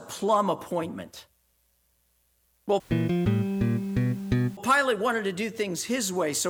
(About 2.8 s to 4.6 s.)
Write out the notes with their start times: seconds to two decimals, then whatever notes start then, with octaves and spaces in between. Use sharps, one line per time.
2.91 A#2 E3
3.09 F3
3.26 A2 G3
3.61 A#2
3.97 B2
4.32 B2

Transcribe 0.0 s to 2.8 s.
plum appointment. Well,